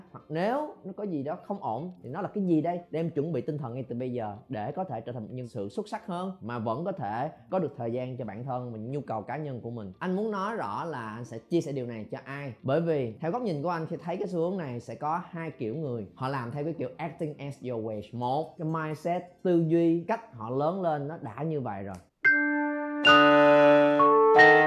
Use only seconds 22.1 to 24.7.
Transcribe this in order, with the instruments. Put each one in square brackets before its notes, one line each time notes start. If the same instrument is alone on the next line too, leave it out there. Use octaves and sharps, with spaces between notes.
[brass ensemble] D4 [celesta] G6 C7
[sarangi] D3 [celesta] D#6 F#6 F7
[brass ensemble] A4 [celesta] C#6
[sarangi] D#3 [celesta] F#5 A#6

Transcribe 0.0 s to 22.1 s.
Hoặc nếu nó có gì đó không ổn thì nó là cái gì đây? Để em chuẩn bị tinh thần ngay từ bây giờ để có thể trở thành một nhân sự xuất sắc hơn mà vẫn có thể có được thời gian cho bản thân và nhu cầu cá nhân của mình. Anh muốn nói rõ là anh sẽ chia sẻ điều này cho ai? Bởi vì theo góc nhìn của anh khi thấy cái xu hướng này sẽ có hai kiểu người. Họ làm theo cái kiểu acting as your wage một cái mindset tư duy cách họ lớn lên nó đã như vậy rồi,